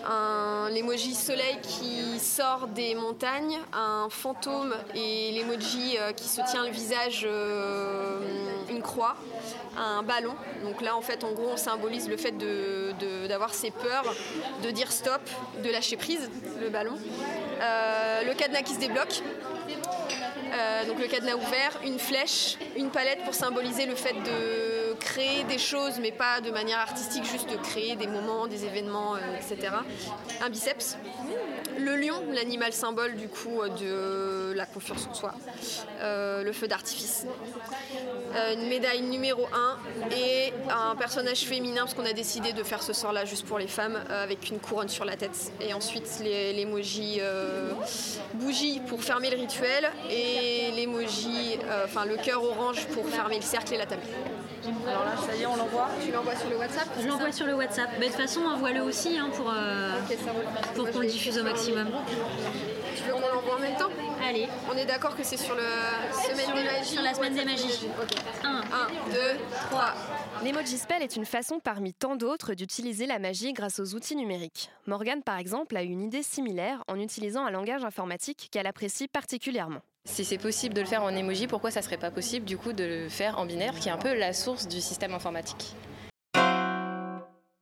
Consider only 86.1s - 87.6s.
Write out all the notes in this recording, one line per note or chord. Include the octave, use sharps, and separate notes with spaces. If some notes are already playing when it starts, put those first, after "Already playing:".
F#3 C4 E4 C5 F5